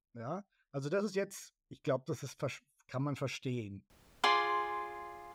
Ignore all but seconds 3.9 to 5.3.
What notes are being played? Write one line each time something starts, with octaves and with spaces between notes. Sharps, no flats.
F4 G#4 D5 C6